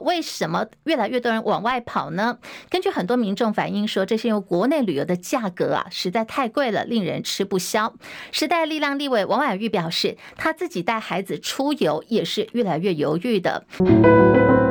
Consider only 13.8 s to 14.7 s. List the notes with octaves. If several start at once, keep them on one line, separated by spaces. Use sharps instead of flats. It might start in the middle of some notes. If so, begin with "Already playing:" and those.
Already playing: F#3
A2
E4 B4
F#3
C4 B4
C4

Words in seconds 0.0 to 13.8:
为什么越来越多人往外跑呢？根据很多民众反映说，这是因为国内旅游的价格啊实在太贵了，令人吃不消。时代力量立委王婉玉表示，他自己带孩子出游也是越来越犹豫的。